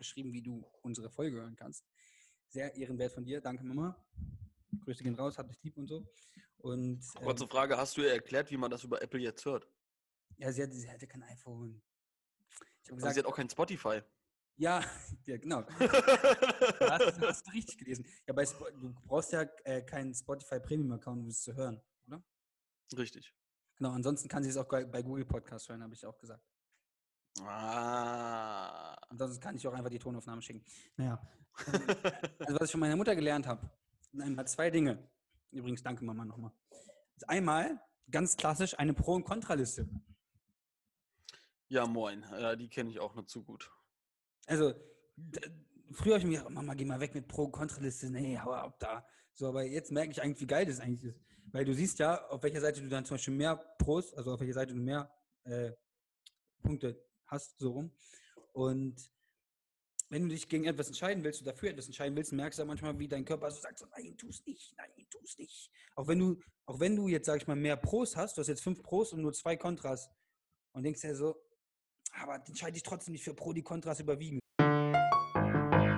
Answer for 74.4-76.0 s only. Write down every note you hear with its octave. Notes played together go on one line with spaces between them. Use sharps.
D3
F5
C#6
G#1
D3
G#1